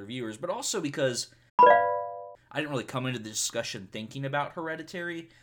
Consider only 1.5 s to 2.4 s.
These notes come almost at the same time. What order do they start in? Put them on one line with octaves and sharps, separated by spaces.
B5 B4 D5 F5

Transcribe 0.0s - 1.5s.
viewers, but also because